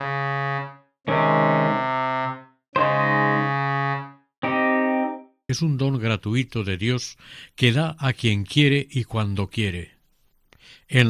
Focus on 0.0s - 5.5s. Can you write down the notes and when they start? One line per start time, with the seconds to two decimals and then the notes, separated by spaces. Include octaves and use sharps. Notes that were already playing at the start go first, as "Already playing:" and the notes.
Already playing: C#3
1.07 C3 D#3 G#3 C#4
2.75 C#3 G#3 D#4 G#4 C5
4.43 C4 D#4 G4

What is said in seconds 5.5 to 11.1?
es un don gratuito de Dios que da a quien quiere y cuando quiere. En